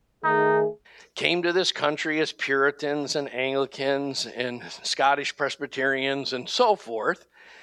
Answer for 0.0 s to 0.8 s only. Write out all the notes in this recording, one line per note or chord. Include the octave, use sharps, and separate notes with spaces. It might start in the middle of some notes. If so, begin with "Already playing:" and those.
D#3 A3 D#4 G#4